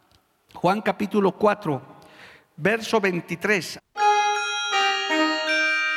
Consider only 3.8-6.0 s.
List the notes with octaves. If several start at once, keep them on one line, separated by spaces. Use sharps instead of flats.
G#4 F6 G#6 D#7
F6 G#6 D#7
G4 D#6 A#6 F7
D#4 D#6 A#6 F7
G6 D7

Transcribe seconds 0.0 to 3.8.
Juan capítulo 4, verso 23.